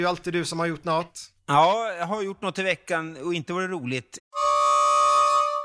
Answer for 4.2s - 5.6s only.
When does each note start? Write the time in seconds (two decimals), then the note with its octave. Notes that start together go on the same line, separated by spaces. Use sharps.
4.35 D5 C#6 D#6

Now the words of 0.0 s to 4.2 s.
Det är ju alltid du som har gjort något. Ja, jag har gjort något i veckan och inte varit roligt.